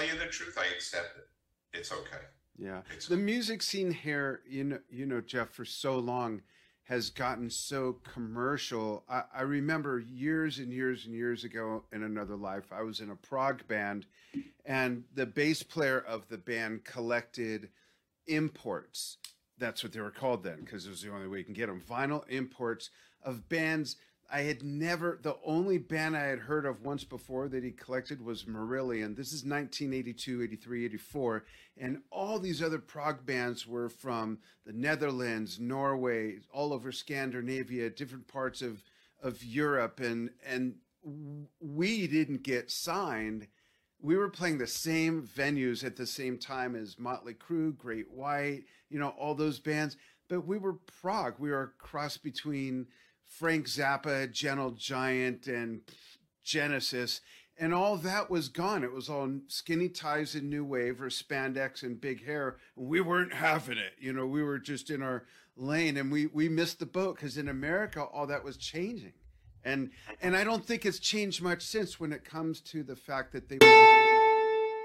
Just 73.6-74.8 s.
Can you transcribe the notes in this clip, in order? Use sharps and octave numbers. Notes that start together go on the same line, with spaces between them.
A4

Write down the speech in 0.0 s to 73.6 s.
you the truth, I accept it. It's okay. Yeah. It's the music scene here, you know, you know, Jeff, for so long has gotten so commercial. I, I, remember years and years and years ago in another life, I was in a prog band, and the bass player of the band collected imports. That's what they were called then, because it was the only way you can get them. Vinyl imports of bands I had never, the only band I had heard of once before that he collected was Marillion. This is 1982, 83, 84. And all these other prog bands were from the Netherlands, Norway, all over Scandinavia, different parts of, of Europe. And, and we didn't get signed. We were playing the same venues at the same time as Motley Crue, Great White, you know, all those bands. But we were prog. We were a cross between Frank Zappa, Gentle Giant, and Genesis. And all that was gone. It was all skinny ties and new wave or spandex and big hair. We weren't having it. You know, we were just in our lane and we, we missed the boat because in America, all that was changing. And and I don't think it's changed much since when it comes to the fact that they